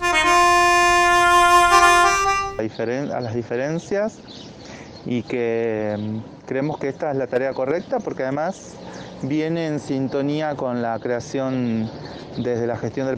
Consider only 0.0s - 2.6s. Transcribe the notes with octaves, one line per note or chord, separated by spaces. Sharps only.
F4
D#4
F4
G4
F4
G4
G4